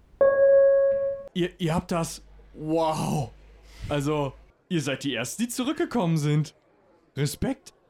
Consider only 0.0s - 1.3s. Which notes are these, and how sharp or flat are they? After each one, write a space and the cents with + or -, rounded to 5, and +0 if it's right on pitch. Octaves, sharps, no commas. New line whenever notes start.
C#5 -15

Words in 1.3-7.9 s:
Ihr, ihr habt das? Wow. Also, ihr seid die Ersten, die zurückgekommen sind. Respekt.